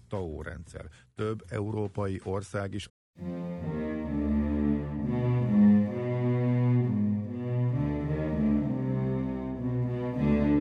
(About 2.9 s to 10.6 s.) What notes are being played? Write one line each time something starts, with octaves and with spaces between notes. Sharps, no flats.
F2 F3
D#2 D#3
D2 D3
B2
G#2
B2
G#2
B2
D2 D3
D#2 D#3
D2 D3
C2 C3
B2
B2
D2 D3